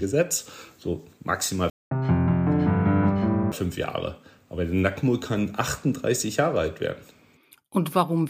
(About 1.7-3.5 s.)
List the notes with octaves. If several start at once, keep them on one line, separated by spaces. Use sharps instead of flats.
C3
F2
F2
D3
G2
G2
G3
A2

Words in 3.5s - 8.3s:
fünf Jahre. Aber der Nacktmull kann 38 Jahre alt werden. Und warum